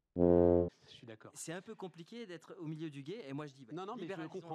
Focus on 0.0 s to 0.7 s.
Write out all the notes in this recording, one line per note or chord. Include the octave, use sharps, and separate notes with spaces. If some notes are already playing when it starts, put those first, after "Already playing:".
F2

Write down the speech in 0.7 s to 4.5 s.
Je suis d'accord. c'est un peu compliqué d'être au milieu du guet. Et moi, je dis, bah, Non, non, mais je libéralisons comprends.